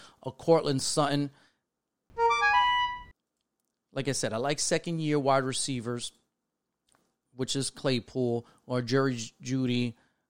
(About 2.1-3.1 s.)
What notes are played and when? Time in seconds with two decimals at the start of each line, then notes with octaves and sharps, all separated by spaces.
2.18 A#4
2.30 D6
2.42 G#5
2.53 B5